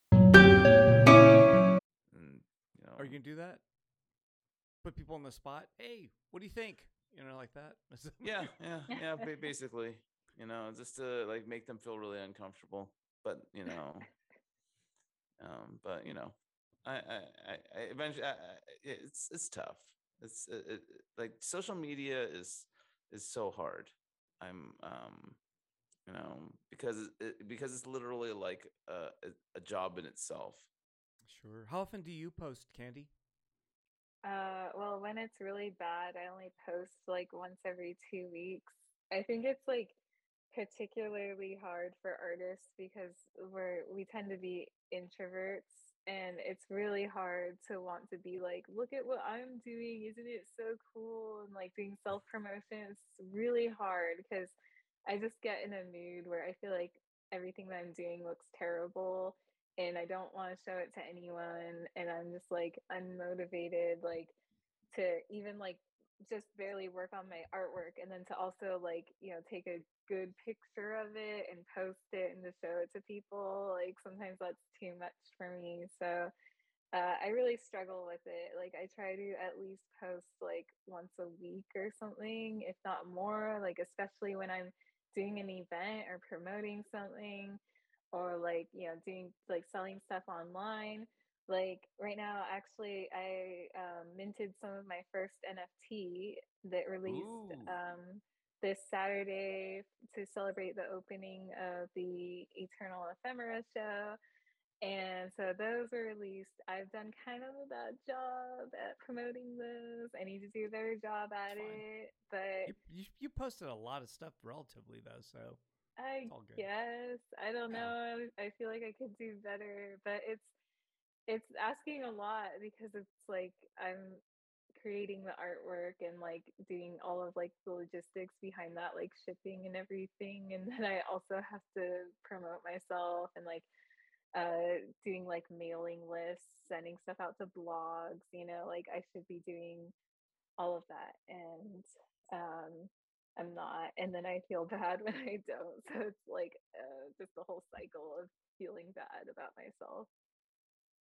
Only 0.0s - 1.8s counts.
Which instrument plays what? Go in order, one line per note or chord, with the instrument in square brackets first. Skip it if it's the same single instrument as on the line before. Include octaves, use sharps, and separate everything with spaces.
[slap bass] G2 A#2 E3 [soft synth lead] F#3
[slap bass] D1 F#2 C4 [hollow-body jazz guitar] G4 [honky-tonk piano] G6
[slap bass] A2 B3 [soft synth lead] C#5
[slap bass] A#2 C#3 E3
[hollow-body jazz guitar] C#4 [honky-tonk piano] E4 D6 C#7
[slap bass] F#3